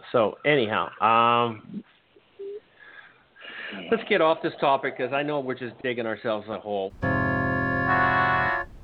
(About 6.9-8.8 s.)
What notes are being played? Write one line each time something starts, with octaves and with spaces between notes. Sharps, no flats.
F2 G#2 C3 F4 C#5
D4 E4 F#4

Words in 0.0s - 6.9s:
So anyhow, um, let's get off this topic because I know we're just digging ourselves a hole.